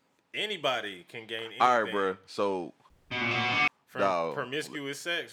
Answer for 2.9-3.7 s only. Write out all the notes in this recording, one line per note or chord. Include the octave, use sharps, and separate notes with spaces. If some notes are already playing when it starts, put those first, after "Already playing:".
B2
A#2
B2
D3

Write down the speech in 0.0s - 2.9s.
Anybody can gain anything All right, bro. So,